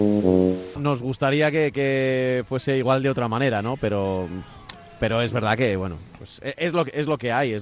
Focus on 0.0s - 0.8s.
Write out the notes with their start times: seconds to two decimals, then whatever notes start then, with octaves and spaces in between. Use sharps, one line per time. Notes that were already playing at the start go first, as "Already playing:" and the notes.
Already playing: G#2
0.23 F#2